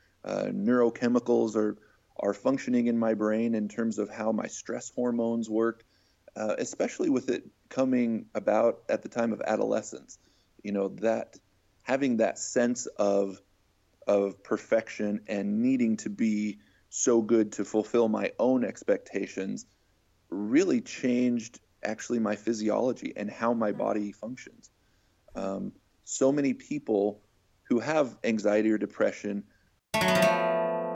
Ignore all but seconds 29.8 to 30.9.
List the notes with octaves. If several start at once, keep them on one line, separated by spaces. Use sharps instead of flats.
A3
F#3
B3
F3
A3